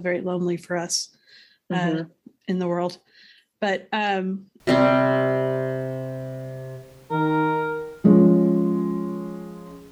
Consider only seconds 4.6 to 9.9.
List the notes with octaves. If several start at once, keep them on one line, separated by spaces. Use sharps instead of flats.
C3 G3 C4
D#3 A#4
F3 G#3 C#4